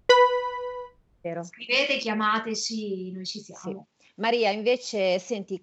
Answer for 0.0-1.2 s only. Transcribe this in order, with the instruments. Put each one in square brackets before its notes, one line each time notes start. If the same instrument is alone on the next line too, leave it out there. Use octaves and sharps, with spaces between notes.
[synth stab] B4 B5